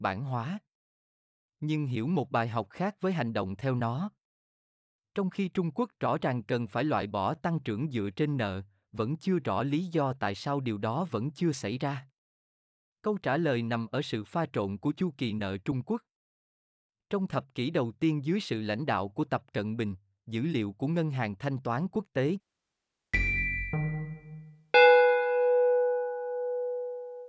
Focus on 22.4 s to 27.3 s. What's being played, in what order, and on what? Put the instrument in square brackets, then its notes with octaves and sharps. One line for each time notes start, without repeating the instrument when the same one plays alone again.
[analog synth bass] F#1 [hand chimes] B6 D7
[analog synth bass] D#3
[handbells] B4 G#5